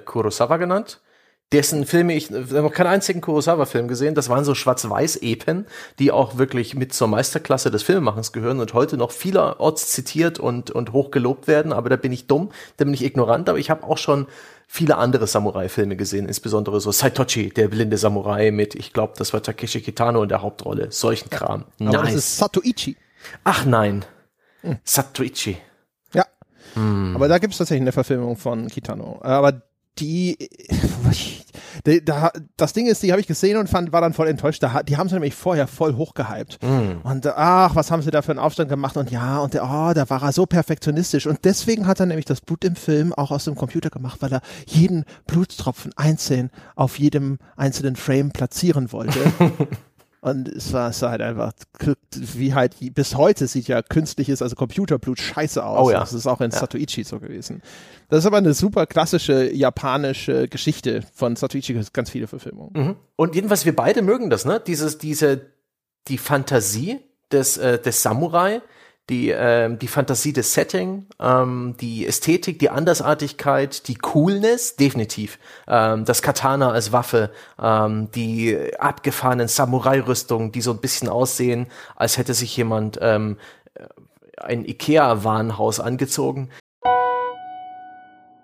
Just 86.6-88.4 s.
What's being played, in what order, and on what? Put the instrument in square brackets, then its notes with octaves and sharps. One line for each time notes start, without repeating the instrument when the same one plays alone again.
[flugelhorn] B4 [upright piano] F#5